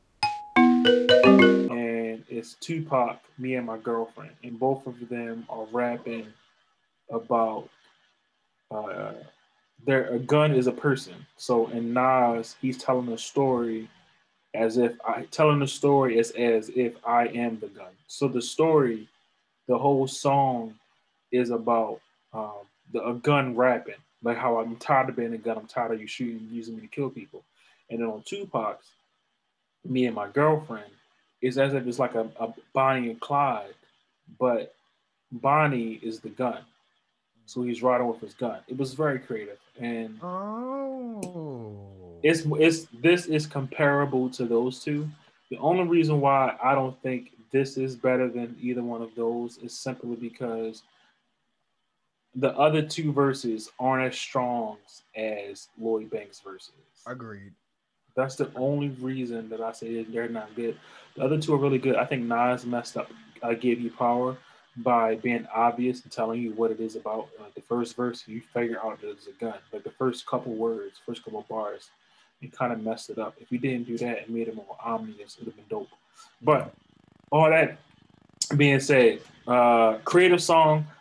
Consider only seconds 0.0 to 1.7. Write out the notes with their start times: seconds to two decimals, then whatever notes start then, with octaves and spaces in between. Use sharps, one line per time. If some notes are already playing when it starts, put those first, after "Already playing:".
0.23 G#5
0.56 B3 E4
0.85 A#4 B4
1.09 B4 C5 D#5
1.24 G3 C4 G4
1.39 F4 A#4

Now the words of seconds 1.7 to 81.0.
and it's Tupac, me and my girlfriend, and both of them are rapping about uh, their a gun is a person. So in Nas, he's telling a story as if I telling the story as as if I am the gun. So the story, the whole song, is about um, the a gun rapping, like how I'm tired of being a gun. I'm tired of you shooting, using me to kill people. And then on Tupac's, me and my girlfriend is as if it's like a, a Bonnie and Clyde, but Bonnie is the gun. So he's riding with his gun. It was very creative. And Oh. it's it's this is comparable to those two. The only reason why I don't think this is better than either one of those is simply because the other two verses aren't as strong as Lloyd Banks verses. Agreed. That's the only reason that I say they're not good. The other two are really good. I think Nas messed up. I gave you power by being obvious and telling you what it is about. Uh, the first verse, you figure out that it's a gun. Like the first couple words, first couple bars, you kind of messed it up. If you didn't do that and made it more ominous, it would have been dope. But all that being said, uh, creative song.